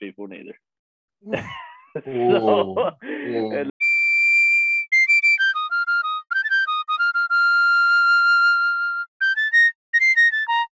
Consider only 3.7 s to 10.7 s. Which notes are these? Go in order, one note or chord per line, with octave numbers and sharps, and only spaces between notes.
D7
C7
D7
D7
G6
D#6
F6
F6
D#6
F6
G6
A6
G6
D#6
D#6
F6
F6
F6
G6
A6
A#6
A#6
C7
A#6
A6
A#5